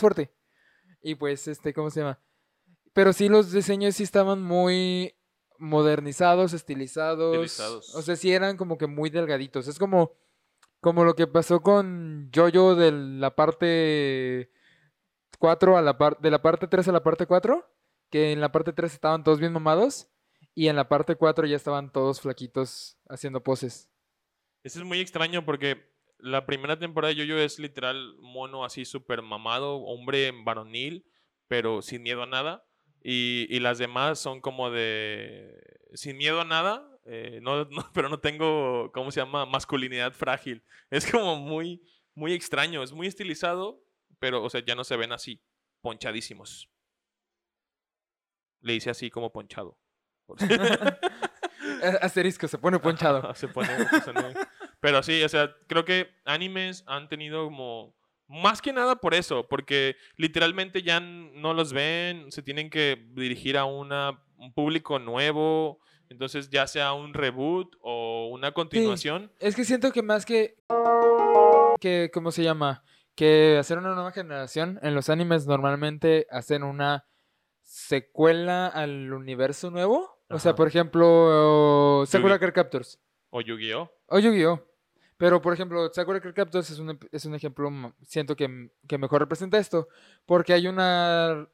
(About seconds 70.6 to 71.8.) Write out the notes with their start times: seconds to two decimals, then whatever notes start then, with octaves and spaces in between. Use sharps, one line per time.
70.70 A#3
70.85 A#3
71.02 A#4
71.19 G#4
71.35 G#3
71.52 C#5